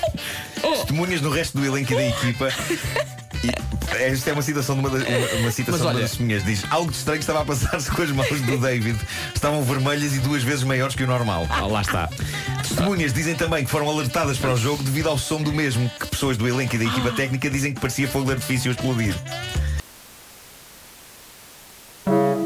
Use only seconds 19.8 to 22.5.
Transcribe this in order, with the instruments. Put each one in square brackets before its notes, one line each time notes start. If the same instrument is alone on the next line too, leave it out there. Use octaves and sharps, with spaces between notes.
[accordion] C#3 [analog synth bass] G3 [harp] E4 E5